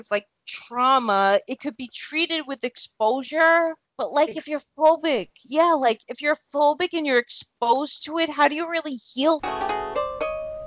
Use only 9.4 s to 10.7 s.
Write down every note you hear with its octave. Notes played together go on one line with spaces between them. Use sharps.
C#3 E3 A3 F#4 G#4
G4
F#4 G#4
C5 D5
C#5 D#5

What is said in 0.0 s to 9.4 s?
of like trauma. It could be treated with exposure, but like if you're phobic, yeah, like if you're phobic and you're exposed to it, how do you really heal